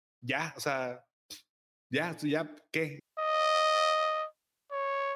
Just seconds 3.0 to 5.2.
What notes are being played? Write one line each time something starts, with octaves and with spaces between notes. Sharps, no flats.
D#5
C#5